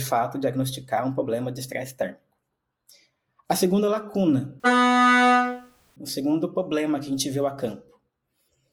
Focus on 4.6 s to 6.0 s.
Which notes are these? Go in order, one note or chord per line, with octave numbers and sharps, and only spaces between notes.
B3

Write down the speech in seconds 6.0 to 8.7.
o segundo problema que a gente viu a campo.